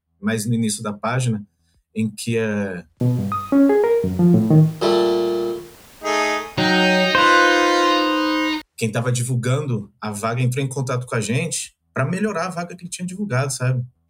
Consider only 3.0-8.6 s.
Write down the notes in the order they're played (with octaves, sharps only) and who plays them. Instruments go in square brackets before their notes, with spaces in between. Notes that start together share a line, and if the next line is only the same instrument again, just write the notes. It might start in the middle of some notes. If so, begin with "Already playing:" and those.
[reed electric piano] B2
G2
D#6
C#4
G#4
A#4
F#2
F3
A2
D#3
[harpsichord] A#2 G3 A3
[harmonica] A3 D#4 G#4
[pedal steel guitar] F#3 [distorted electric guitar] D#4 [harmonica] G5
[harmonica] F4 [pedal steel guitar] B4 C5